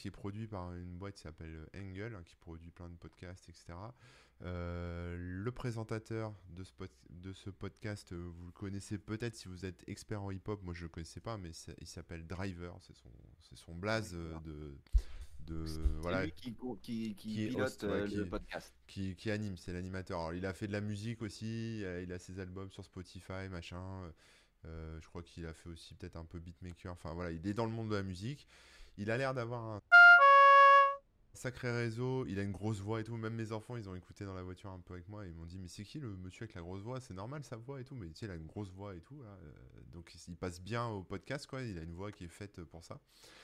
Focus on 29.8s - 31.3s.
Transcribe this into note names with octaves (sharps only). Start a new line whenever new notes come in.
F5
C#5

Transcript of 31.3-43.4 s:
sacré réseau, il a une grosse voix et tout. Même mes enfants, ils ont écouté dans la voiture un peu avec moi. Et ils m'ont dit, mais c'est qui le monsieur avec la grosse voix? C'est normal sa voix et tout. Mais tu sais, il a une grosse voix et tout. là. Euh, Donc il passe bien au podcast, quoi. Il a une voix qui est faite pour ça.